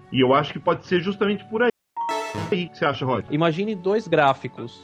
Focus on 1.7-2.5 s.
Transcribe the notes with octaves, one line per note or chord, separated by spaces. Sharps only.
A#5 C#6
D4 A4 E5
G#2 E3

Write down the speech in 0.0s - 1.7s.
E eu acho que pode ser justamente por aí.